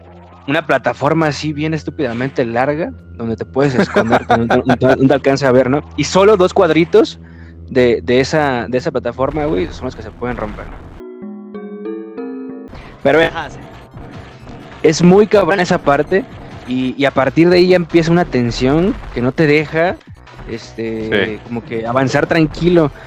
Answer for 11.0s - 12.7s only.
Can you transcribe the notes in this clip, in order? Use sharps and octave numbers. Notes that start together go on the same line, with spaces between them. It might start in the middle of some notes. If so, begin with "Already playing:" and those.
Already playing: B3 D#4 F#4
G#3
G3 G#4
E4 A4
C4 A#4
G#3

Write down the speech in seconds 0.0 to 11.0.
una plataforma así bien estúpidamente larga donde te puedes esconder, donde, donde te alcanza a ver, ¿no? Y solo dos cuadritos de, de, esa, de esa plataforma, güey, son los que se pueden romper.